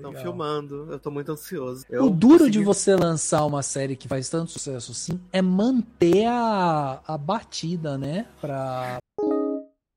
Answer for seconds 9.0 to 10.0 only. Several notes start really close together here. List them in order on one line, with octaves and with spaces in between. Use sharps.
G#4 D#4 C#4 D#5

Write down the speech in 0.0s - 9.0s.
Estão filmando. Eu tô muito ansioso. O Eu duro consegui- de você lançar uma série que faz tanto sucesso assim é manter a, a batida, né? Pra,